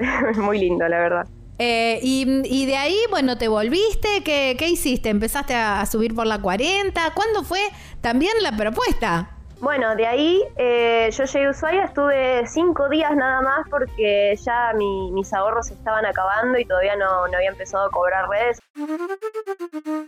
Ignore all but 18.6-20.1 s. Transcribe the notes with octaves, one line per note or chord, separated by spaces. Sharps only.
D4
D#4
F4
G4
A4
A4
G4
F4
D#4
D#4